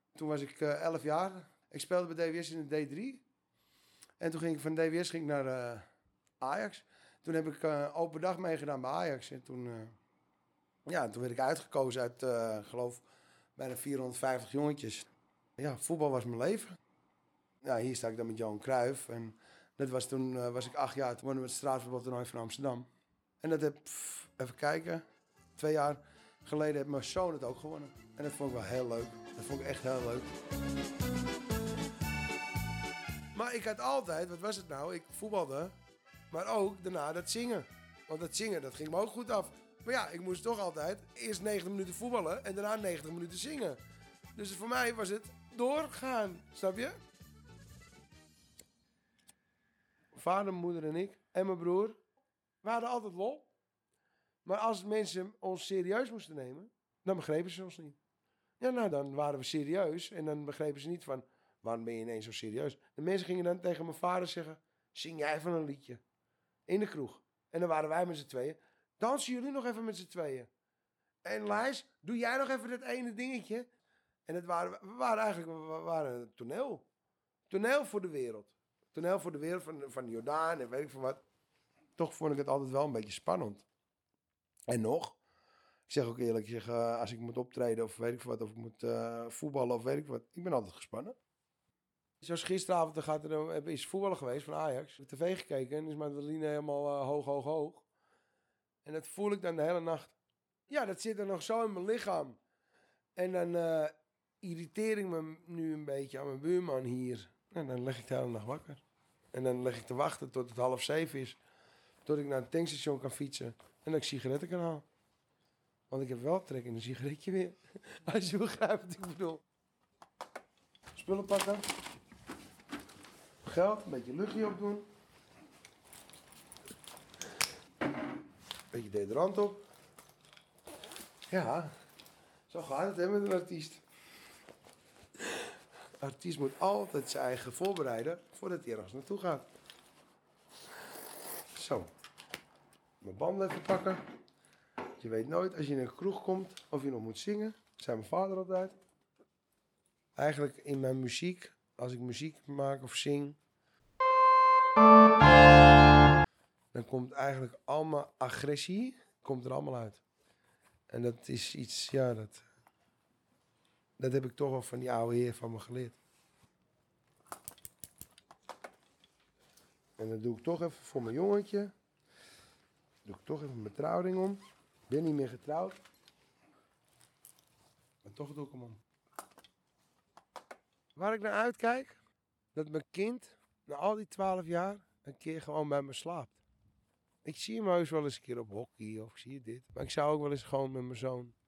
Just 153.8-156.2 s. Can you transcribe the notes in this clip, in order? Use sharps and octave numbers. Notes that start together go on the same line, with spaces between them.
C5
A3 D5
D2 F4 C5 F5 G#5